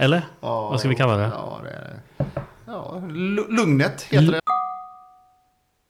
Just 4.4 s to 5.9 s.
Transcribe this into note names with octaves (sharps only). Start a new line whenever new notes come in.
F#5 D6 D#6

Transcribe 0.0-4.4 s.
Eller? Ja, Vad ska vi kalla det? Ja, det är ja, Lu- Lugnet heter det.